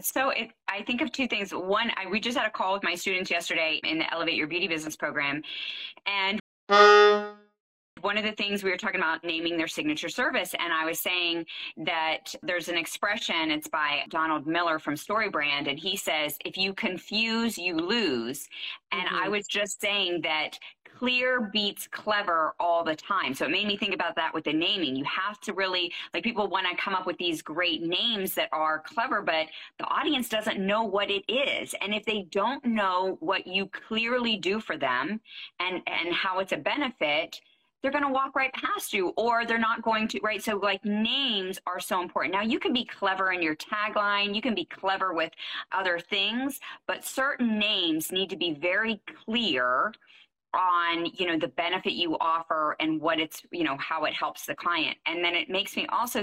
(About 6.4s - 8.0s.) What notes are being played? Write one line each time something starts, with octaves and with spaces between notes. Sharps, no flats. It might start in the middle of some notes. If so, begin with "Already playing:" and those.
G#3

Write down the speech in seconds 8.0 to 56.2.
one of the things we were talking about naming their signature service. And I was saying that there's an expression, it's by Donald Miller from StoryBrand. And he says, if you confuse, you lose. And mm-hmm. I was just saying that clear beats clever all the time. So it made me think about that with the naming. You have to really, like, people want to come up with these great names that are clever, but the audience doesn't know what it is. And if they don't know what you clearly do for them and, and how it's a benefit, they're going to walk right past you or they're not going to, right? So like names are so important. Now you can be clever in your tagline. You can be clever with other things, but certain names need to be very clear on you know the benefit you offer and what it's you know how it helps the client and then it makes me also